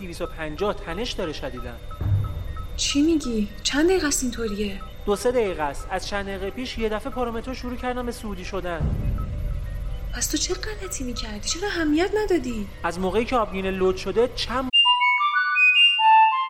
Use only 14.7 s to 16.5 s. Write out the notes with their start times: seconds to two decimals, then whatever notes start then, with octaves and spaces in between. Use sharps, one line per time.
14.73 F7
14.85 B5
15.00 C#7
15.19 D6
15.35 F#6
15.55 D#7
15.75 F7
15.99 A5
16.32 C6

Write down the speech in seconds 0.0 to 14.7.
250 تنش داره شدیدن چی میگی؟ چند دقیقه است اینطوریه؟ دو سه دقیقه است از چند دقیقه پیش یه دفعه پارامتر شروع کردم به سعودی شدن پس تو چه غلطی می‌کردی؟ چرا اهمیت ندادی؟ از موقعی که آبگینه لود شده چند